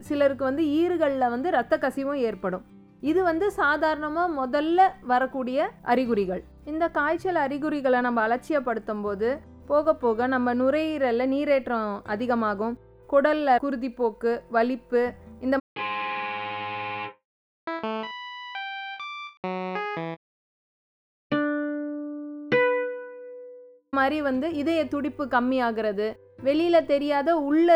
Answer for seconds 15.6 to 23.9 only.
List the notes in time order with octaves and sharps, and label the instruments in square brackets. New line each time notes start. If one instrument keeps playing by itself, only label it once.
[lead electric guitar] G#4 C5
[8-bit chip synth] E4
A3
B5
G5
D6
F#3
G#4
E3
[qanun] D4
B4